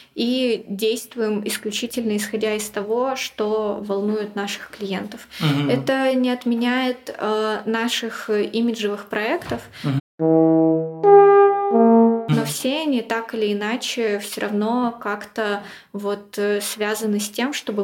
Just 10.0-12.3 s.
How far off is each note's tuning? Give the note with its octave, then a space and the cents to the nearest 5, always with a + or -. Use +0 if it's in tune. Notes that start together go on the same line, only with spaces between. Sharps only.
E3 -35
G4 +40
A#3 -35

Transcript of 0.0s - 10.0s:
и действуем исключительно исходя из того, что волнует наших клиентов. Угу. Это не отменяет э, наших имиджевых проектов, угу.